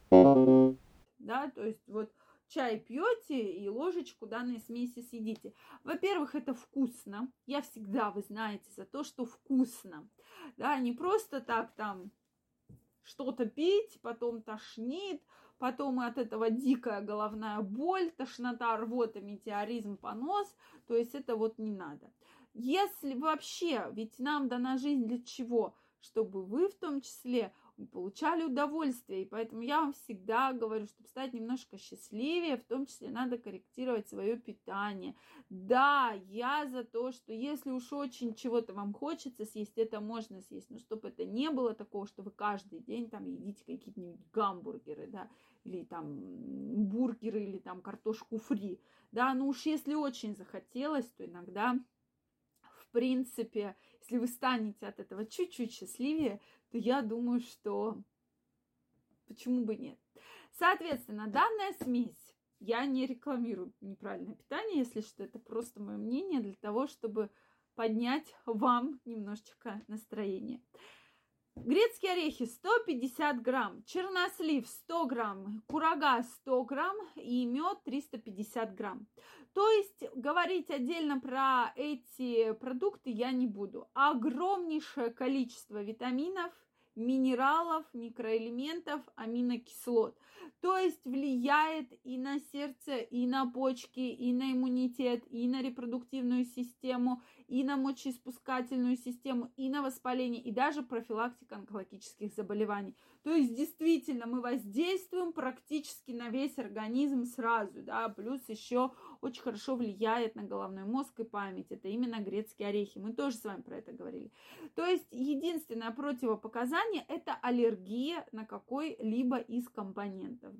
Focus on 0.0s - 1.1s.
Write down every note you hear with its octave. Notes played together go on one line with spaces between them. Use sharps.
F#2
C#3
C3
C3